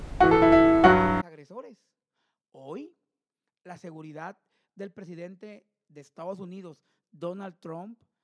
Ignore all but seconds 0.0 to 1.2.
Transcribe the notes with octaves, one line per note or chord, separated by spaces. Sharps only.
A2 E3 F#4
A4
E4
E4
G2 F#3 F#4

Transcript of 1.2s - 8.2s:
agresores. Hoy, la seguridad del presidente de Estados Unidos, Donald Trump,